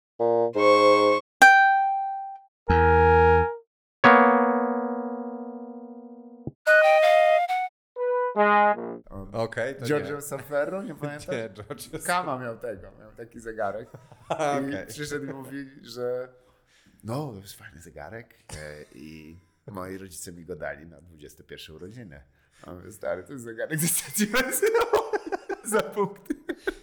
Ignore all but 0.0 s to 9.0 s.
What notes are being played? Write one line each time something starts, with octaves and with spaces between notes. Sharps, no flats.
A#2
G#2 C5 C#6
G5
E2 A#4 G#5
A#3 B3 C#5
D#5 F#6
G5
F5
F#5
B4
G#3
A#1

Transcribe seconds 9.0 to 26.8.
Okej, to Giorgio nie. Sanferro, nie pamiętasz? Nie, Giorgio Kama miał tego, miał taki zegarek. I Okej. przyszedł i mówi, że no, to jest fajny zegarek e, i moi rodzice mi go dali na 21 urodziny. A mówię, stary, to jest zegarek benzynowej. Za punkty.